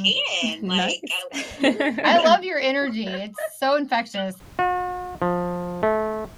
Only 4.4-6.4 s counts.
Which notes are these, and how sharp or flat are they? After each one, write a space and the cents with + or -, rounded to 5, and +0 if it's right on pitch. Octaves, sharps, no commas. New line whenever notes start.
F#4 -45
F3 +15
A3 -25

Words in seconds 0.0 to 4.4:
can. Like I, I love your energy. It's so infectious.